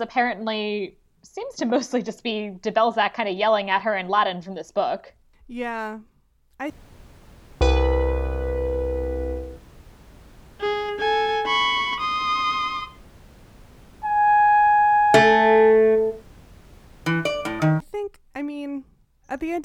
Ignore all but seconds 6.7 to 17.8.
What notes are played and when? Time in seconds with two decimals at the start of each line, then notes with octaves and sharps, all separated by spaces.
7.61 C2 B4
10.60 G#4
10.99 A4 G#5
11.47 B5 C#6
12.00 C6 D#6
14.04 G#5
15.14 A3
17.06 E3
17.25 D5
17.45 A2
17.62 D#3